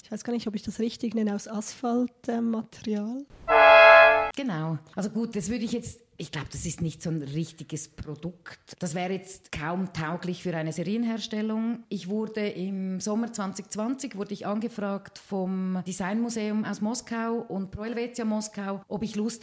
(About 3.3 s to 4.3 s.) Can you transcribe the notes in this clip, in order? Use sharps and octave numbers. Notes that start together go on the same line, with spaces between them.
D4 A4 E5 F5 G#5 C6